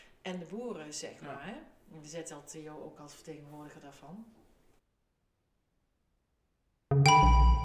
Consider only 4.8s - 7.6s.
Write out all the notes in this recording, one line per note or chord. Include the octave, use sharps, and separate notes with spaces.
C#3
D3 G5 B5
A#1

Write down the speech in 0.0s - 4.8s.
en de boeren, zeg Ja. maar. Hè? De ZLTO ook als vertegenwoordiger daarvan.